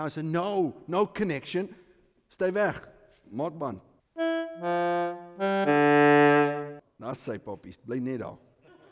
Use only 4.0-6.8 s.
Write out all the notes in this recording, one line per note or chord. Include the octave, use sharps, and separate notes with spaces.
E4
F3
G3
D3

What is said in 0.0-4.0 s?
It's a no, no connection. Stay weg. Maatband.